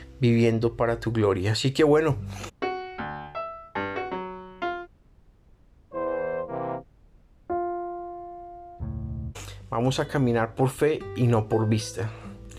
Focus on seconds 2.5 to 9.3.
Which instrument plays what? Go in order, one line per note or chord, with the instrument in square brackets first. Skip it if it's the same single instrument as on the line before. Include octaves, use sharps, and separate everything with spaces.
[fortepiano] F#4
D2
E5
G2
F#4
F#3
F4
[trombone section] E2 E3 C5
C3 E3 A#3
[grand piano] F4
[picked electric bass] E1 C#2 A2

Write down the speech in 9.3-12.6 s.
vamos a caminar por fe y no por vista.